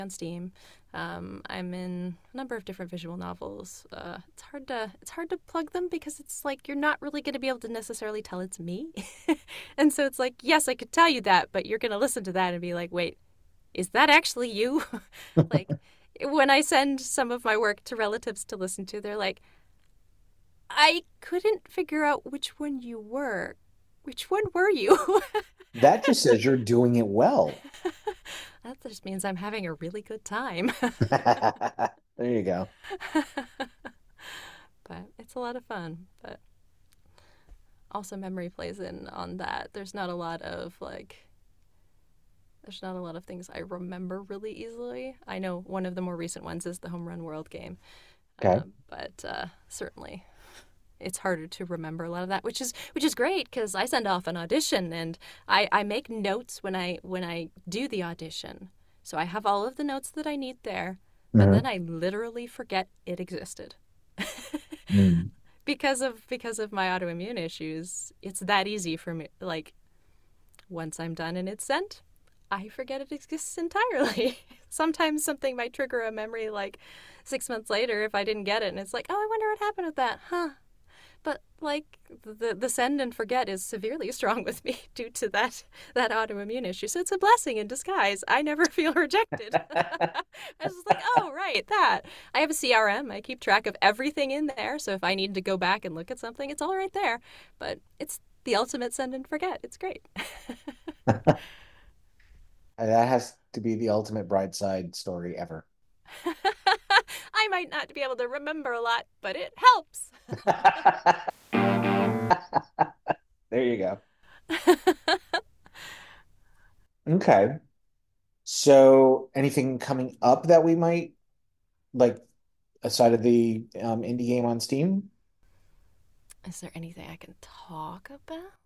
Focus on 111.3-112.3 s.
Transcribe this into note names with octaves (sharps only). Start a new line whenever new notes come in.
G2 A#2
G2
A2